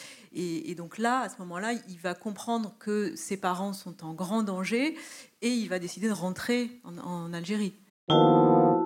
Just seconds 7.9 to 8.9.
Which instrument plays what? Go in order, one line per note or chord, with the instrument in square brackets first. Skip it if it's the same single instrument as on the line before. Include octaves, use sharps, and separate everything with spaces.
[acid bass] D#3 [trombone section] F3 A#3 B3 [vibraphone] E4 F#4 A5